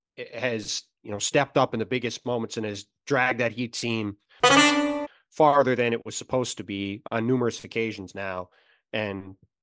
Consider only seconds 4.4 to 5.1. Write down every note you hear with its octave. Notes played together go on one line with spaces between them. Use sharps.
B3
C#4
D4